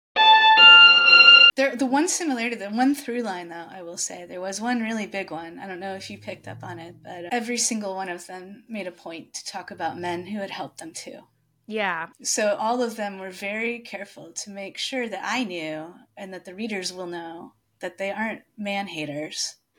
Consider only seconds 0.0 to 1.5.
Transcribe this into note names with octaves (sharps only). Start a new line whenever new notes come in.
A5
F6
F6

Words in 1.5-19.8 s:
There the one similarity, the one through line though, I will say there was one really big one. I don't know if you picked up on it, but every single one of them made a point to talk about men who had helped them too. Yeah. So all of them were very careful to make sure that I knew and that the readers will know that they aren't man haters